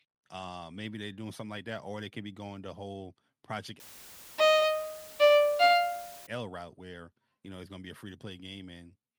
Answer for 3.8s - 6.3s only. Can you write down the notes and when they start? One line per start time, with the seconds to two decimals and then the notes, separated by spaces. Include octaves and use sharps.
4.39 D#5
5.20 D5
5.60 F5